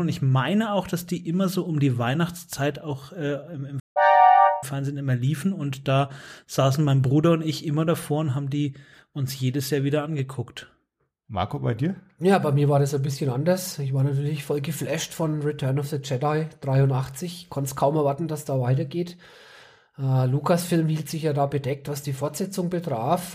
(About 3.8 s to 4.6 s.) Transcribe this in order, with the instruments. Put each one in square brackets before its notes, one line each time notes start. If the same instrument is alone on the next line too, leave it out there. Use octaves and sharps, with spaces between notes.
[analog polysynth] D5 F#5 G5 A#5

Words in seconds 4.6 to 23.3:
Fernsehen immer liefen. Und da saßen mein Bruder und ich immer davor und haben die uns jedes Jahr wieder angeguckt. Marco, bei dir? Ja, bei mir war das ein bisschen anders. Ich war natürlich voll geflasht von Return of the Jedi 83. Konnte es kaum erwarten, dass da weitergeht. Äh, Lucasfilm hielt sich ja da bedeckt, was die Fortsetzung betraf.